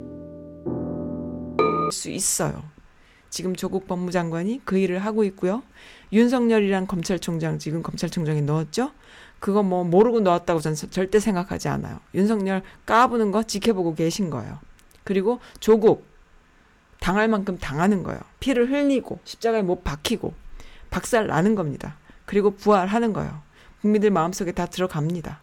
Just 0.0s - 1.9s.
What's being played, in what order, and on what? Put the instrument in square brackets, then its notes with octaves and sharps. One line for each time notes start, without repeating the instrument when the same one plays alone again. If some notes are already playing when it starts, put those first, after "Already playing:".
Already playing: [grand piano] E2 B2 B3 D4
E2 B2 B3 D4 F4
[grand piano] E3 A3 D4 [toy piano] A4